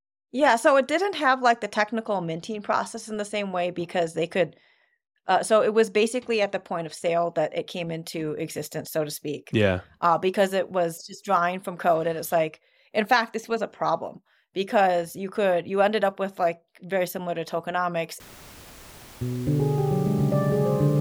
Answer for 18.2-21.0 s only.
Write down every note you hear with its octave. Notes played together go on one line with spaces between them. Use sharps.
B2
D3
G#4
G4
F#3
G#3
C#3
D5
G#4
C5
D3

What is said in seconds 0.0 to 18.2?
yeah so it didn't have like the technical minting process in the same way because they could uh, so it was basically at the point of sale that it came into existence so to speak. Yeah. Uh, because it was just drawing from code and it's like in fact this was a problem because you could you ended up with like very similar to tokenomics.